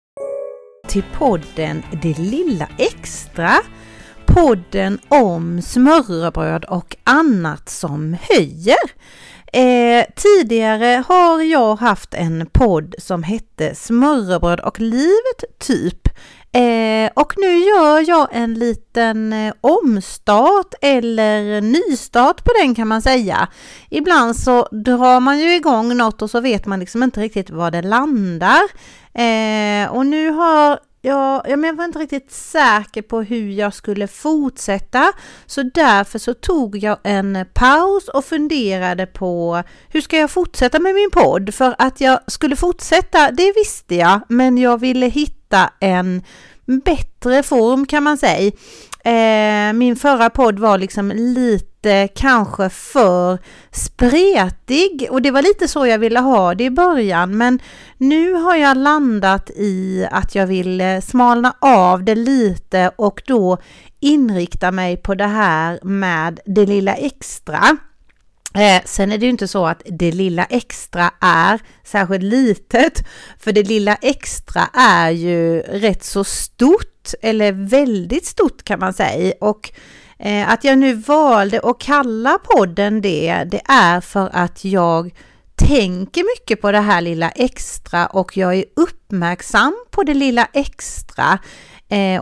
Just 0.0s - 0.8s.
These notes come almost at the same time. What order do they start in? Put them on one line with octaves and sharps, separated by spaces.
C#5 G#4 D5 B4